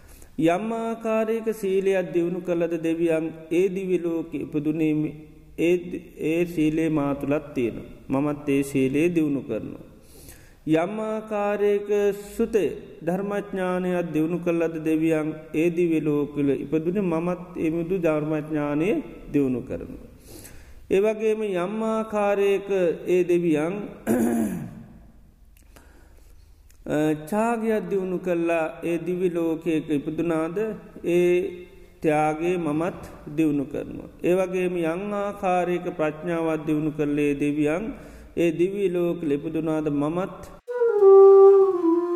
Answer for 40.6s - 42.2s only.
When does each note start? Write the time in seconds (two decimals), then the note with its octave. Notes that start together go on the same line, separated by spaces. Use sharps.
40.68 B4
40.79 A#4
40.89 G#4
40.99 G4
41.62 F#4
41.72 F4
41.82 E4
41.93 F4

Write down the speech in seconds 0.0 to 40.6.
යම් ආකාරයක සීලයක් දියුණු කළද දෙවියන් ඒ දිවිලෝක ඉපදුනීමේ ඒ ඒ සීලේ මාතුළත් තියෙන. මමත් ඒ සීලේ දියුණු කරනවා. යම්මාකාරයක සුතේ ධර්මඥානයක් දියුණු කල්ලද දෙවියන් ඒදි වෙලෝකල ඉපදුන මමත් එමුදු ධර්මඥානය දියුණු කරනු. ඒවගේම යම්මාකාරයක ඒ දෙවියන් චාගයක් දියුණු කල්ලා ඒ දිවිලෝකයක ඉපදුනාද ඒ ත්‍යයාගේ මමත් දියුණු කරනවා. ඒවගේම යං ආකාරයක ප්‍රඥාවත් දියුණු කරලේ දෙවියන් ඒ දිවී ලෝක ලෙපදුනාද මමත්